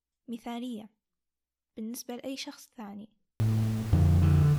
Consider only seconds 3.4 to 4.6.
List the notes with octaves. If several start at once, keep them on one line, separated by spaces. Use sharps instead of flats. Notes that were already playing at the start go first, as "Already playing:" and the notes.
Already playing: A2
F2 D3
D3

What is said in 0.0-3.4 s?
مثالية بالنسبة لأي شخص ثاني